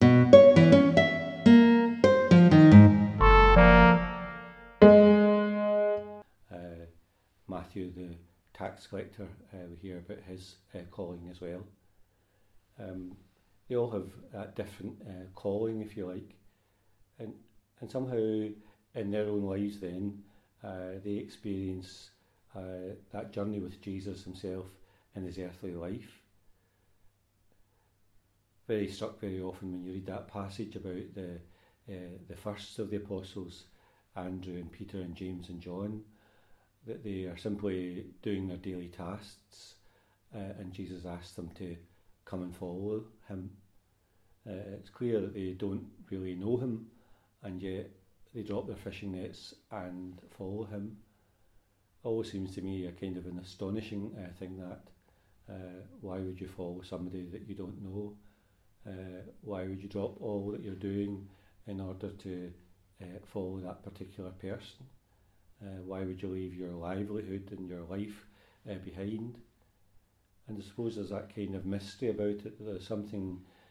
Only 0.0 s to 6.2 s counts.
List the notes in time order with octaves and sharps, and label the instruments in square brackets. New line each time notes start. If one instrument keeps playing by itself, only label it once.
[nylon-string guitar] B2
C#5
E3
C#4
E5
A#3
C5
F3
D#3
G#2
[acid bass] F#1 [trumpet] A4 [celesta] C6 C#6
[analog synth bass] F3 [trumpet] A#3 [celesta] D5 A#5
[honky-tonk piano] G#3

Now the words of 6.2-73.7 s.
uh, Matthew the tax collector. we hear about his calling as well. Um, they all have a different uh, calling, if you like, and and somehow in their own lives, then uh, they experience uh, that journey with Jesus Himself in His earthly life. Very struck very often when you read that passage about the uh, the first of the apostles, Andrew and Peter and James and John, that they are simply doing their daily tasks, uh, and Jesus asks them to come and follow him. Uh, it's clear that they don't really know him, and yet they drop their fishing nets and follow him. Always seems to me a kind of an astonishing uh, thing that uh, why would you follow somebody that you don't know? Uh, why would you drop all that you're doing in order to uh, follow that particular person? Uh, why would you leave your livelihood and your life behind? And I suppose there's that kind of mystery about it. There's something